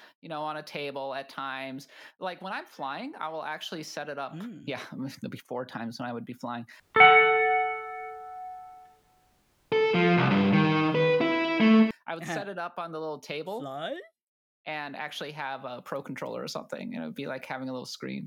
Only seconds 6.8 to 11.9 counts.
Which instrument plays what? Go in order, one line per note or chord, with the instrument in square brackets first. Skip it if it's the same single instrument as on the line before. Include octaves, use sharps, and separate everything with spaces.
[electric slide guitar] A4 F#5
[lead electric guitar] A4
F3
C2
G2
D#3
B4
E4
A3